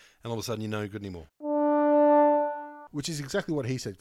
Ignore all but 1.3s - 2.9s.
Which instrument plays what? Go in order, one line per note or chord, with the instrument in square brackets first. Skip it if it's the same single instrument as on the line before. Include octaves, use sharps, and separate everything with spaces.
[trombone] D4